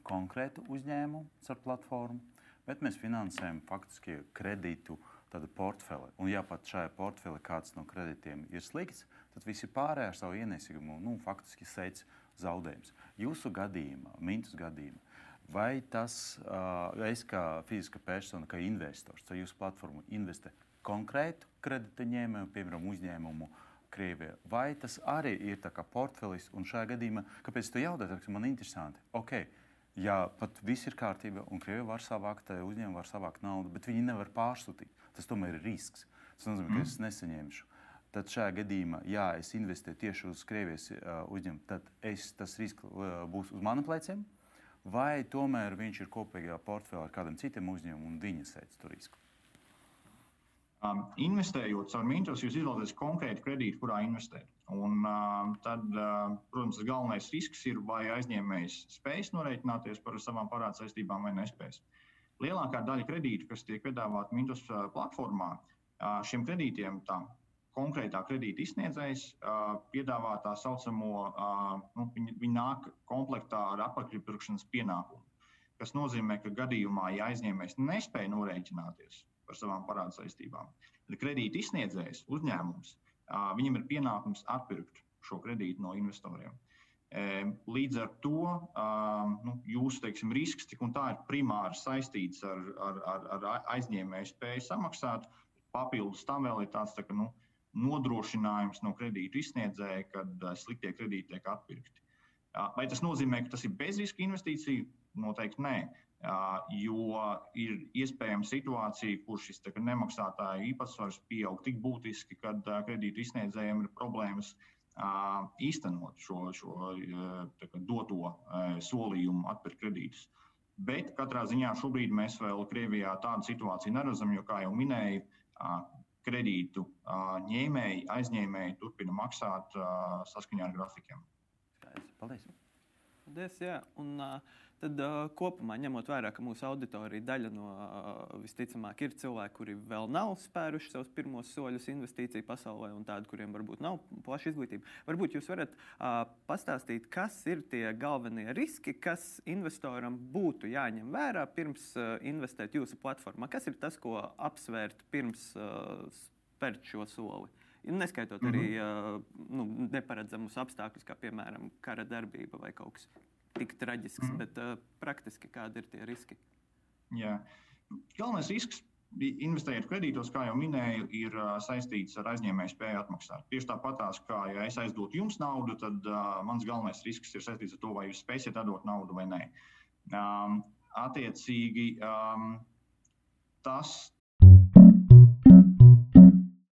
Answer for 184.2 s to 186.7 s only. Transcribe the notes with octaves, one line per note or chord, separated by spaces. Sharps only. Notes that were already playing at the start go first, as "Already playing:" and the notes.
F#2
F#3 A3 C4
B2
F#3 C4
B2
F#3 C4